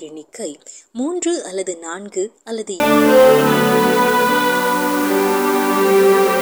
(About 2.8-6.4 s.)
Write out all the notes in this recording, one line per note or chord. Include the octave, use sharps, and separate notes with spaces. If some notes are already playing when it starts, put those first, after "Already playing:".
Already playing: D3 F#3 A3 D4 D5
C4 C5
B3 B4
F#3 B3 D4
G3 G4
F#3 A3 C4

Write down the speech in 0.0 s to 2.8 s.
எண்ணிக்கை மூன்று அல்லது நான்கு அல்லது